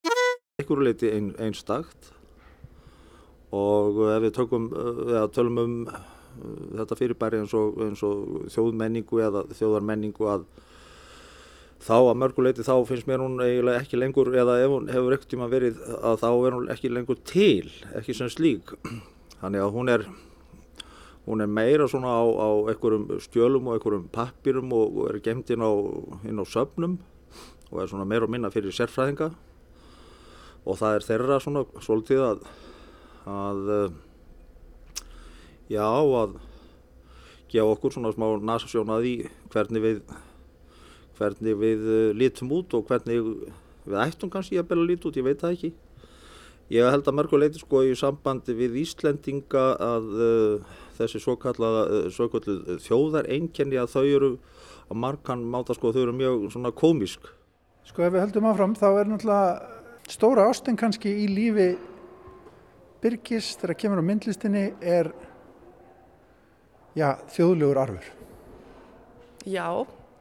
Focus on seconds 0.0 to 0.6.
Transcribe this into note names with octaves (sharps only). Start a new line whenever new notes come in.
E4
A#4
B4